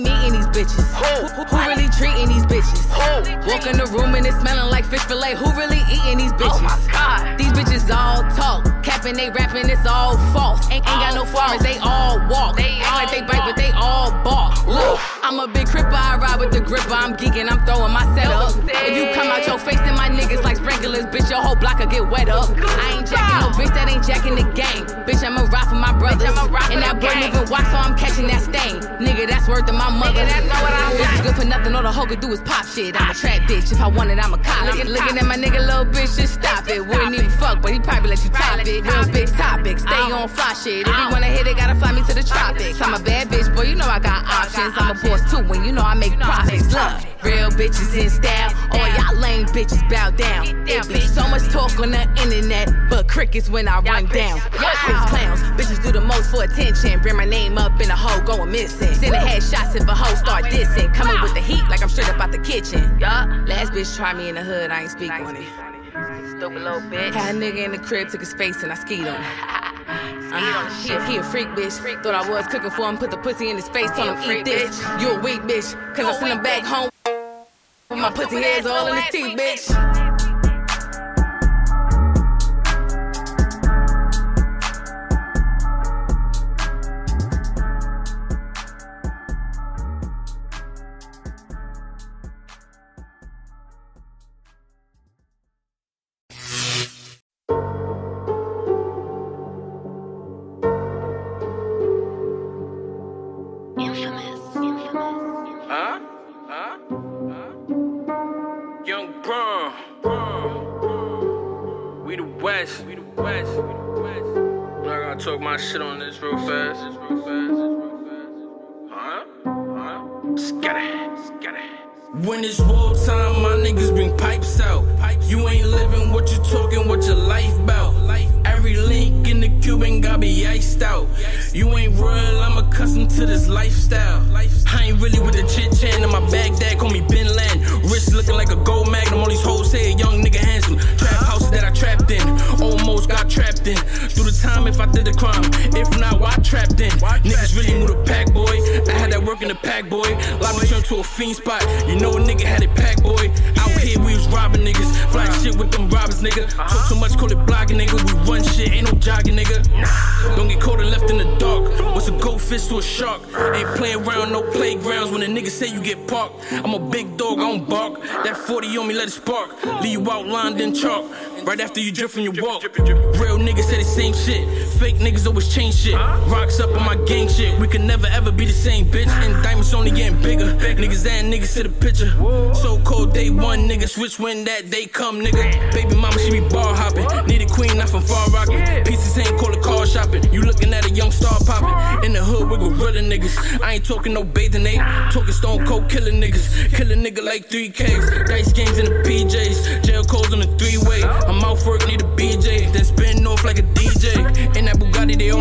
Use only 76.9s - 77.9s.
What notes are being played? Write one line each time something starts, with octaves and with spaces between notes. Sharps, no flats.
A#3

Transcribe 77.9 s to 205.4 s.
with my pussy hairs all in his teeth, bitch. When it's war time, my niggas bring pipes out. You ain't living what you talking, what your life bout. Every link in the Cuban got be iced out. You ain't real, I'm accustomed to this lifestyle. I ain't really with the chit chat in my Baghdad, call me Bin Laden. Wrist looking like a gold magnum, all these hoes say a young nigga handsome. Trap houses that I trapped in, almost got trapped in. Through the time if I did the crime, if not, why trapped in? Niggas pack, boy. Lobby turned to a fiend spot, you know a nigga had it packed, boy. Out here we was robbing niggas, fly shit with them robbers, nigga. Talk too much, call it blogging, nigga. We run shit, ain't no jogging, nigga. Don't get caught and left in the dark. What's a goldfish to a shark? Ain't playing around, no playgrounds when a niggas say you get parked. I'm a big dog, I don't bark. That 40 on me, let it spark. Leave you outlined in chalk. Right after you drip from your walk. Real niggas say the same shit. Fake niggas always change shit. Rocks up on my gang shit. We can never ever be the same bitch. And diamonds only getting bigger. Niggas add niggas to the picture. So cold day one nigga. Switch when that day come, nigga. Baby mama, she be bar hopping. Need a queen, not from far rocking. Pieces ain't call it car shopping. You looking at a young star poppin'. In the hood with gorilla niggas. I ain't talking no bathing ape. Talking stone cold killing niggas. Kill a nigga like 3Ks. Dice games in the PJs. Jail codes on the three way. I'm out work, need a BJ. Then spin off like a DJ. In that Bugatti, they all